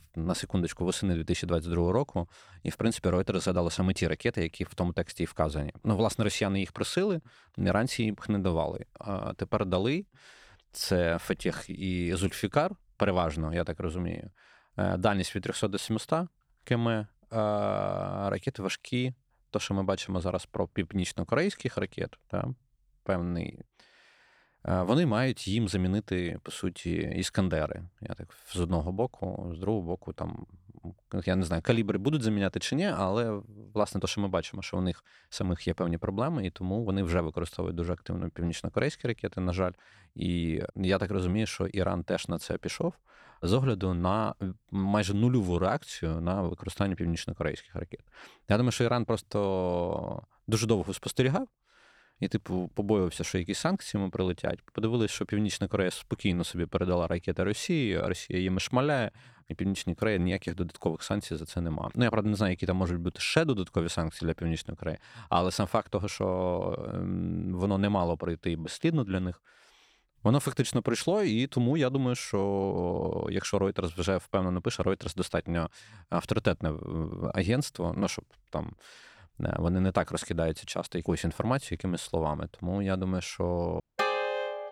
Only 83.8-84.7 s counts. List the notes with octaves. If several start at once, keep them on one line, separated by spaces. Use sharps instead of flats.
G#4 C5 D5 G5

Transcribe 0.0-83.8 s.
на секундочку восени 2022 року, і, в принципі, Reuters згадали саме ті ракети, які в тому тексті і вказані. Ну, власне, росіяни їх просили, іранці їх не давали. А тепер дали це Фатіх і Зульфікар, переважно, я так розумію. Е, дальність від 300 до 700 км, ракети важкі. То, що ми бачимо зараз про північно-корейських ракет, та, певний Е, вони мають їм замінити, по суті, іскандери. Я так з одного боку, з другого боку, там я не знаю, калібри будуть заміняти чи ні, але власне, то, що ми бачимо, що у них самих є певні проблеми, і тому вони вже використовують дуже активно північно-корейські ракети, на жаль. І я так розумію, що Іран теж на це пішов з огляду на майже нульову реакцію на використання північно-корейських ракет. Я думаю, що Іран просто дуже довго спостерігав і, типу, побоювався, що якісь санкції йому прилетять. Подивилися, що Північна Корея спокійно собі передала ракети Росії, а Росія їм шмаляє, і Північній Кореї ніяких додаткових санкцій за це немає. Ну, я правда не знаю, які там можуть бути ще додаткові санкції для Північної Кореї, але сам факт того, що ем, воно не мало пройти безслідно для них. Воно фактично прийшло, і тому я думаю, що якщо Reuters вже впевнено пише, Reuters достатньо авторитетне агентство, ну щоб там Е, вони не так розкидаються часто якоюсь інформацією, якимись словами. Тому я думаю, що